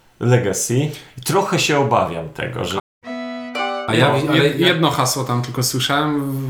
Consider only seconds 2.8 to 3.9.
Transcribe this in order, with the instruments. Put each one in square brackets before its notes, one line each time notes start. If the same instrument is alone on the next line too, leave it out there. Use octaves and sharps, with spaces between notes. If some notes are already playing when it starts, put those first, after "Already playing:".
[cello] B3 [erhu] E5
[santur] G4 C6 E6 [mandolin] D5 [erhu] F#5